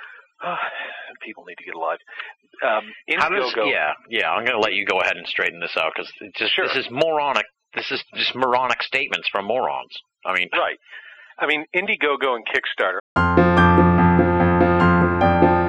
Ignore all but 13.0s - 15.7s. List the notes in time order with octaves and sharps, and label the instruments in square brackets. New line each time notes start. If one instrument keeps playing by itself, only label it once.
[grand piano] F2 C6 F6
F3
F2 D6 G6
F3
F2
F3
F2
F3
F2 C6 F6
F3
F2 D5 G5
F3